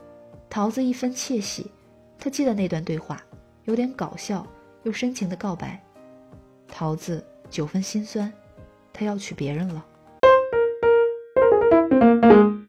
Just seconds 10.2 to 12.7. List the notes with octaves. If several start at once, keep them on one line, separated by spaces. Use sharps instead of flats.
C5
A#4
A#4
C5
A#4
G#4
A#4
E4
C4
A#3
A#3
G#3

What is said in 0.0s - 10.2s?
桃子一分窃喜。他记得那段对话，有点搞笑又深情的告白。桃子九分心酸，他要娶别人了。